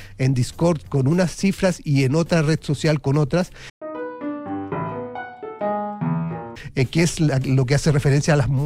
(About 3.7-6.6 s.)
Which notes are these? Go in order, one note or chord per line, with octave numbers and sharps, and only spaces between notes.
D#4
B4
D4
G2
A1
B3
F#5
A4
G#3
E2
A#2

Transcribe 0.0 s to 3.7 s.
en Discord con unas cifras y en otra red social con otras,